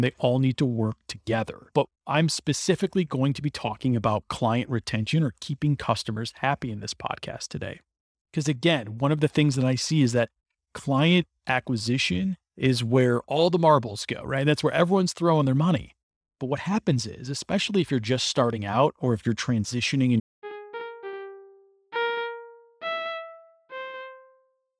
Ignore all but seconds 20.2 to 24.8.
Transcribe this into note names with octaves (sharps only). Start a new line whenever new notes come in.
G#4
A#4
G4
A#4
E5
C5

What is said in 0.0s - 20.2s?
They all need to work together. But I'm specifically going to be talking about client retention or keeping customers happy in this podcast today. Because again, one of the things that I see is that client acquisition is where all the marbles go, right? That's where everyone's throwing their money. But what happens is, especially if you're just starting out or if you're transitioning in